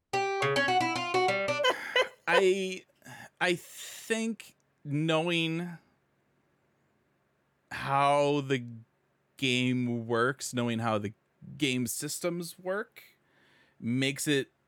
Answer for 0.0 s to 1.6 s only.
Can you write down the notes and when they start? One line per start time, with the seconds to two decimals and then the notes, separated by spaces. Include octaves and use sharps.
0.13 G4
0.42 C#3
0.56 C#4
0.68 F#4
0.81 E4
0.96 F4
1.14 F#4
1.28 G3
1.48 D4